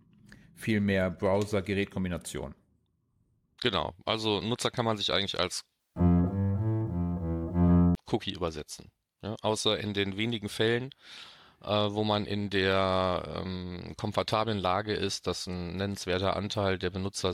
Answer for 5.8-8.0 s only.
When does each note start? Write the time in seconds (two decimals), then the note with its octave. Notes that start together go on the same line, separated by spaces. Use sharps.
5.97 F2
6.28 G2
6.59 A2
6.90 F2
7.20 E2
7.52 F2